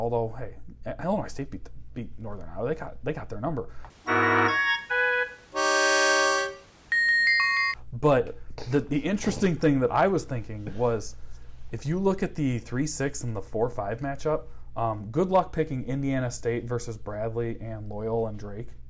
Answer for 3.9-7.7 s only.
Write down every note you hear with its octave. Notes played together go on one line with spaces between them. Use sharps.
G#2 B3 E4 F#4 A#4 A#6
A#5 C#6 G#6 A#6
B4 G#5
D#4 G4 C#5
A#6
A#6
C7
C#6
C7